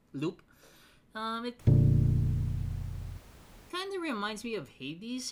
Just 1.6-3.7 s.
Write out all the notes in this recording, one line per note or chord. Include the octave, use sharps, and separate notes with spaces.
F1 A#2 D3